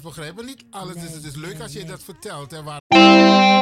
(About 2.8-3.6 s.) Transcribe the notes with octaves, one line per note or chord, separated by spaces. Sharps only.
G3 E4 G5 C6